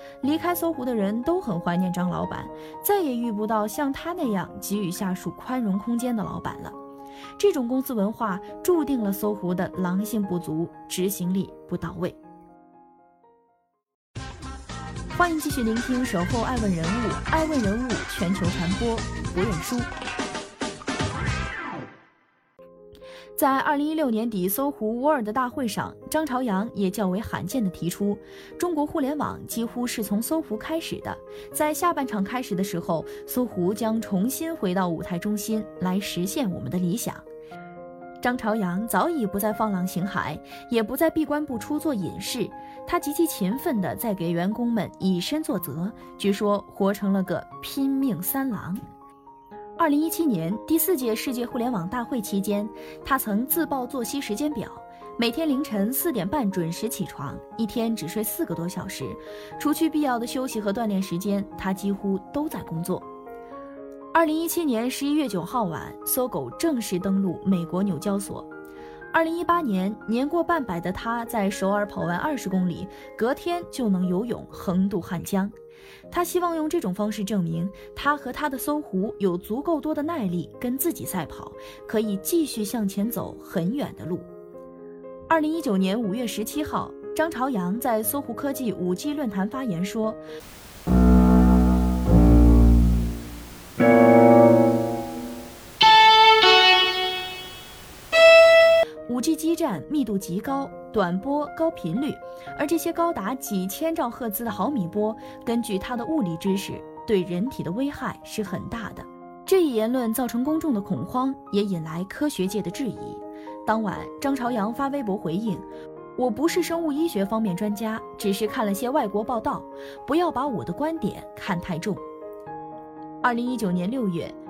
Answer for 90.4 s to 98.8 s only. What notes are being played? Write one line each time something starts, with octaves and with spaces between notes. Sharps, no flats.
B1
A#1
A#2 B3 E4 C#5
A4
F#4
E5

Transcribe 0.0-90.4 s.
离开搜狐的人都很怀念张老板，再也遇不到像他那样给予下属宽容空间的老板了。这种公司文化注定了搜狐的狼性不足，执行力不到位。欢迎继续聆听《守候爱问人物》，爱问人物全球传播，不认输。在二零一六年底搜狐 Word 大会上，张朝阳也较为罕见地提出，中国互联网几乎是从搜狐开始的。在下半场开始的时候，搜狐将重新回到舞台中心，来实现我们的理想。张朝阳早已不再放浪形骸，也不再闭关不出做隐士。他极其勤奋地在给员工们以身作则，据说活成了个拼命三郎。二零一七年第四届世界互联网大会期间，他曾自曝作息时间表：每天凌晨四点半准时起床，一天只睡四个多小时，除去必要的休息和锻炼时间，他几乎都在工作。二零一七年十一月九号晚，搜狗正式登陆美国纽交所。二零一八年，年过半百的他在首尔跑完二十公里，隔天就能游泳横渡汉江。他希望用这种方式证明，他和他的搜狐有足够多的耐力跟自己赛跑，可以继续向前走很远的路。二零一九年五月十七号。张朝阳在搜狐科技五 G 论坛发言说